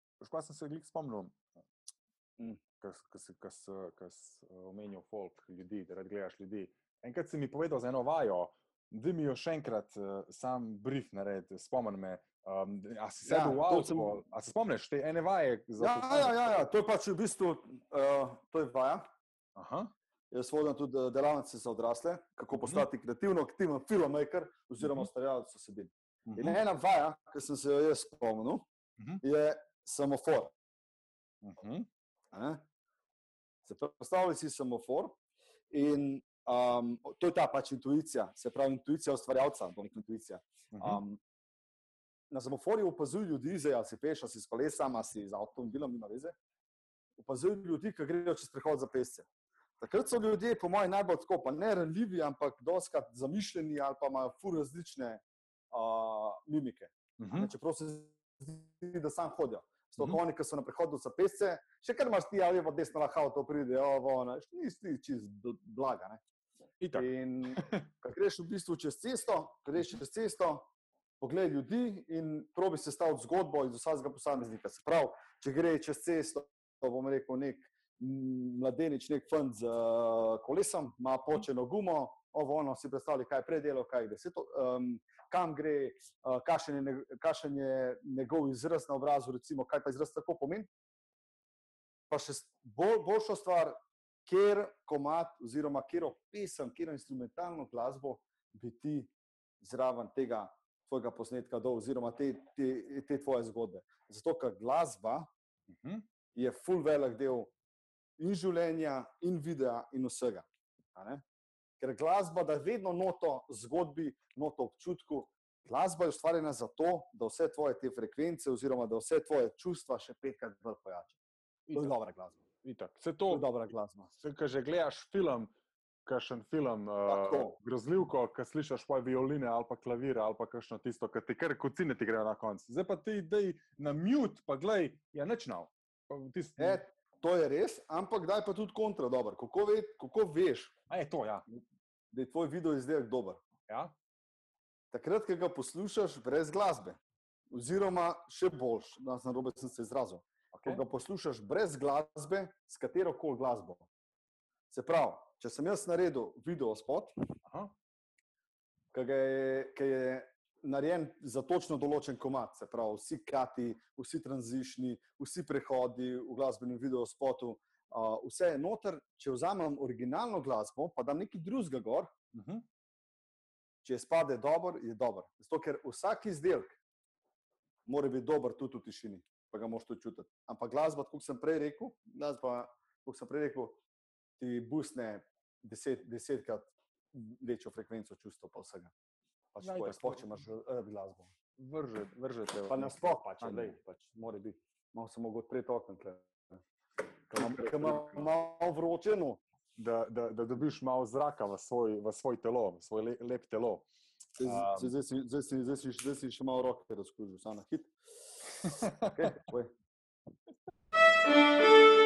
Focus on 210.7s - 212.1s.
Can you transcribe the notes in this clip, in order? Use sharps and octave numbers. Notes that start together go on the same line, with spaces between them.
E5
D4
A4